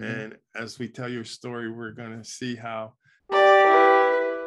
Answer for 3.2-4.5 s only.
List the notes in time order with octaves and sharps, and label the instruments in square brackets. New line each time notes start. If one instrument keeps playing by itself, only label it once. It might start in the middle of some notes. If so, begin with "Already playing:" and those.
[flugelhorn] G4 [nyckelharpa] D5
[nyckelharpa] E4 B4